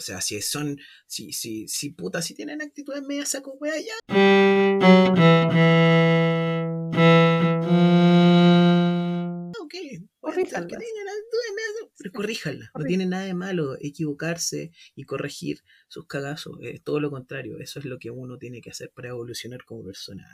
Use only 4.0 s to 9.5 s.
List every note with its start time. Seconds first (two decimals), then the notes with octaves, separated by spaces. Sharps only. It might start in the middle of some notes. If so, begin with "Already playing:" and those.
4.11 G3
4.81 F#3
5.17 E3
5.52 E3
6.94 E3
7.65 F3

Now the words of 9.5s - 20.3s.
ok. Corríjanlas. que tengan actitudes media- pero corríjanla. No tiene nada de malo equivocarse y corregir sus cagazos. Es todo lo contrario. Eso es lo que uno tiene que hacer para evolucionar como persona.